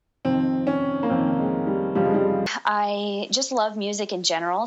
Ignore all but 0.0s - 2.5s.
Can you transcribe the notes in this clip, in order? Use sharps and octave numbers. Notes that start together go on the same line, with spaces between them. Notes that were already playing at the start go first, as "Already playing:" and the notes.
F2 D#3 C4
C#4
A#3
F2 D#3 C4
G#3
G3
F2 C#3 F3 G3
G#3
G3